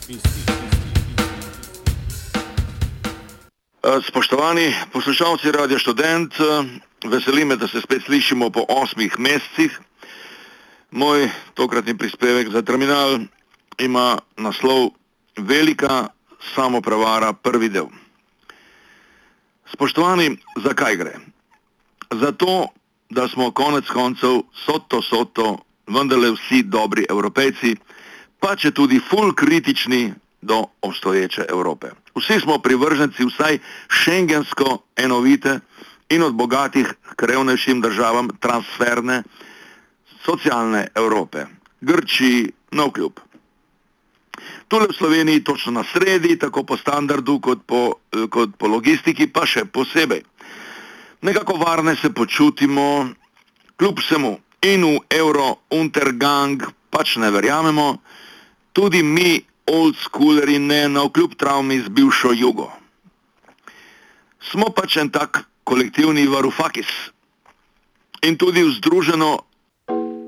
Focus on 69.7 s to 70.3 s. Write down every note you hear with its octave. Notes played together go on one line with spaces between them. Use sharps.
A#3 E4 G#4 B4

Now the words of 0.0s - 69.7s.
isti. Eh, Spoštovani poslušalci Radio Student, eh, veseli me, da se spet slišimo po osmih mesecih. Moj tokratni prispevek za terminal ima naslov Velika samoprevara prvi del. Spoštovani, zakaj gre? Zato, da smo konec koncev soto soto vendarle vsi dobri evropejci, pa če tudi ful kritični do obstoječe Evrope. Vsi smo privrženci vsaj šengensko enovite in od bogatih k revnejšim državam transferne socialne Evrope. Grčiji no kljub. Tule v Sloveniji točno na sredi, tako po standardu kot po, kot po logistiki, pa še posebej. Nekako varne se počutimo, kljub vsemu in v Euro Untergang pač ne verjamemo, tudi mi old schooleri ne na kljub travmi z bivšo jugo. Smo pač en tak kolektivni varufakis in tudi v združeno